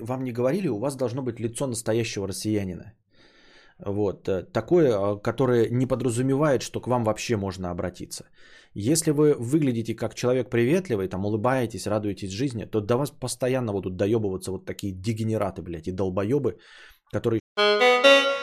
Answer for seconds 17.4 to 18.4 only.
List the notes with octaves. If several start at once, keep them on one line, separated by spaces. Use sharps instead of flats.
G#3
B3
C#4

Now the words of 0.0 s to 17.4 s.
вам не говорили, у вас должно быть лицо настоящего россиянина. Вот, э, такое, э, которое не подразумевает, что к вам вообще можно обратиться. Если вы выглядите как человек приветливый, там улыбаетесь, радуетесь жизни, то до вас постоянно будут доебываться вот такие дегенераты, блядь, и долбоебы, которые